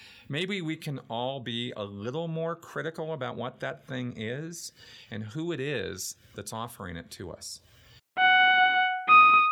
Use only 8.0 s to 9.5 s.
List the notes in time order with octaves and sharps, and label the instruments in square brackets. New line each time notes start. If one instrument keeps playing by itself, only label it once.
[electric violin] F#5
D#6